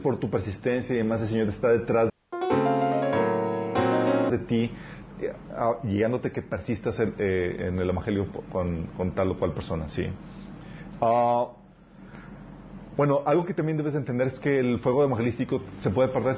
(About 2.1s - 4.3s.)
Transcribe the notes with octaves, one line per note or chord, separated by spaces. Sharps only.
F4
F#4
C#3 A3 C4 A4
F5
F5
D#5
C#5
A2 F#3 A#3 C#5
A#2 F#3 C4 F#4
D#4
C#4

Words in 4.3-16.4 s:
de ti, ah, guiándote que persistas en, eh, el Evangelio con, tal o cual persona. Sí. Ah, bueno, algo que también debes entender es que el fuego evangelístico se puede perder,